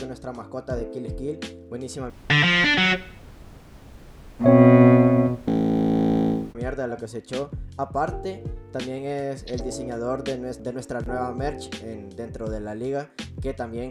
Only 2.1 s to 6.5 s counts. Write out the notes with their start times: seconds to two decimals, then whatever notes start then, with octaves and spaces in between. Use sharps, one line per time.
2.31 D3
2.43 F3
2.64 D4
2.78 F#3
4.44 B2 C4 C#5 E5
5.47 A1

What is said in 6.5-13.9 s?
mierda lo que se echó. Aparte, también es el diseñador de, de nuestra nueva merch en, dentro de la liga, que también